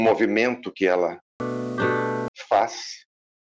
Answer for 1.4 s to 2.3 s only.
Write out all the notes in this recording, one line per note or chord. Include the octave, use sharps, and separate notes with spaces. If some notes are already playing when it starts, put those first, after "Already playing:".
Already playing: B2 A3 D4
B2 A3 D4 G4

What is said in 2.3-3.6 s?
faz